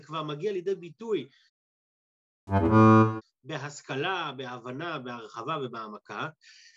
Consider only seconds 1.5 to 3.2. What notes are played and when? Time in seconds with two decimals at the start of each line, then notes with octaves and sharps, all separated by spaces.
2.50 G2
2.59 E2
2.68 A2